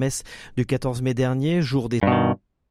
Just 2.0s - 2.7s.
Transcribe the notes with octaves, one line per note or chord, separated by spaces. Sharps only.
G2 B2 D#3